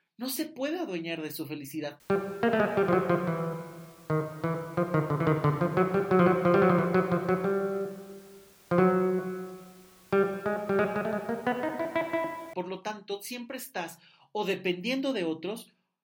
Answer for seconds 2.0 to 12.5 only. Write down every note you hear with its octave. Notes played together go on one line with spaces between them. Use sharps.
G3
A#3
A3
G#3
G3
F3
F#3
F3
E3
D#3
E3
F3
D#3
D3
E3
D#3
D3
F3
F#3
G3
F#3
F3
F#3
F3
G3
F#3
F3
E3
F#3
F3
F#3
G3
F3
F#3
G3
G#3
G3
G#3
G#3
A3
G#3
A#3
B3
D#4
E4
E4
E4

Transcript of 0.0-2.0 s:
no se puede adueñar de su felicidad.